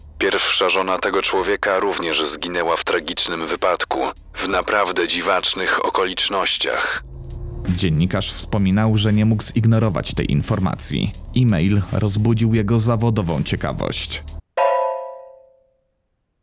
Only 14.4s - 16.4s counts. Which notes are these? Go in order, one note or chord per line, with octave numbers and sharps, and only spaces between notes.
C5 C#5 E5 F5 A5 B5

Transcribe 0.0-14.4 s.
Pierwsza żona tego człowieka również zginęła w tragicznym wypadku, w naprawdę dziwacznych okolicznościach. Dziennikarz wspominał, że nie mógł zignorować tej informacji. E-mail rozbudził jego zawodową ciekawość.